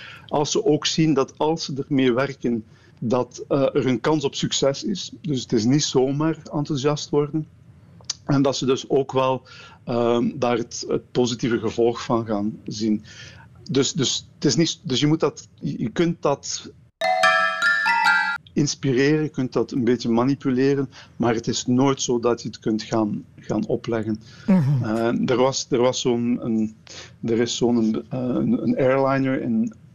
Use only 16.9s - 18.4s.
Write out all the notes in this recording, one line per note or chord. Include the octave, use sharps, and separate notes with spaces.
E5 F#5
D6 E6 G#6 A6 D7 D#7
F6 G#6 A6
A5 A#5 B6
G#5 F6 G6 G#6